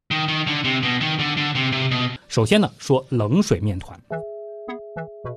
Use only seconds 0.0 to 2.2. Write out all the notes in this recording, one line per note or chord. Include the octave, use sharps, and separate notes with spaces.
D#3
D#3
D3
C3
B2
D#3
D3
D3
C3
C3
B2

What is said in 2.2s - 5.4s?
首先呢，说冷水面团。